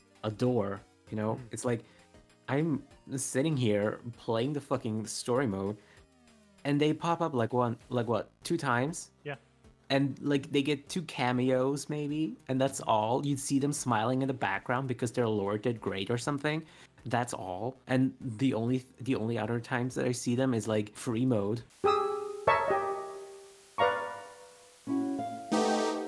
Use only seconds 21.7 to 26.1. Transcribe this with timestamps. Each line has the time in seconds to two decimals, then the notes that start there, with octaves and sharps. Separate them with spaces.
21.84 G4 G#4 D#6 E6
22.47 A#4 C#5 D#5 E5 A5 C#6
22.68 G4 D#5
23.78 B4 D5 F5 A#5 C#6
24.87 C#4 E4 F#4
25.19 F5
25.52 A3 D#4 G4 B4 C5 F#5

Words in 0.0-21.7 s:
adore? You know? Mm. It's like I'm sitting here playing the fucking story mode and they pop up like one like what, two times? Yeah. and like they get two cameos maybe and that's all you'd see them smiling in the background because their lore did great or something that's all. And the only the only other times that i see them is like free mode.